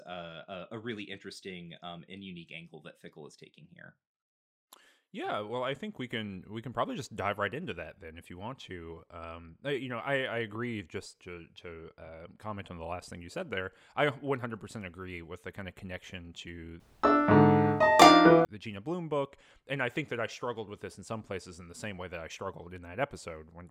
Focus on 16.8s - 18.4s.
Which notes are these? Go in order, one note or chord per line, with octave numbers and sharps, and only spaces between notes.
D4 E6
G#2 D3
D#5 A5
F3 D4 D#4 F5 D6
E3